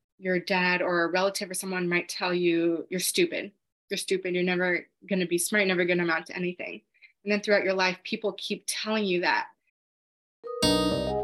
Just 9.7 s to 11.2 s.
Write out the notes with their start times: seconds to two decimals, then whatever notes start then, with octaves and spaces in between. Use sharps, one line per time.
10.44 A#4 B4 D#6
10.63 B1 D4 D#4
10.91 C2 D5
11.07 G#4 D#5 F#5 G#5